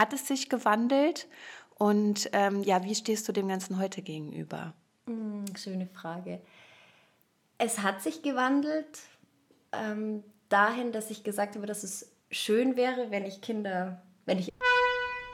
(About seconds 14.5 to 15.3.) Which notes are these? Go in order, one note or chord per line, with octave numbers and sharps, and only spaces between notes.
B4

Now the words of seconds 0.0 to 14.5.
Hat es sich gewandelt? Und ähm, ja, wie stehst du dem Ganzen heute gegenüber? Mm, schöne Frage. Es hat sich gewandelt ähm, dahin, dass ich gesagt habe, dass es schön wäre, wenn ich Kinder, wenn ich